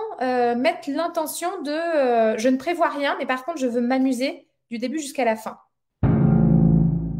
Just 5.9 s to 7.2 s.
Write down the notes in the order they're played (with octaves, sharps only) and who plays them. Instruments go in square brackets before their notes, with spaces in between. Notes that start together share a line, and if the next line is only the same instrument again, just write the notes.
[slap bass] A1 C#3 F3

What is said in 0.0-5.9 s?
euh, mettre l'intention de, euh, je ne prévois rien, mais par contre, je veux m'amuser du début jusqu'à la fin.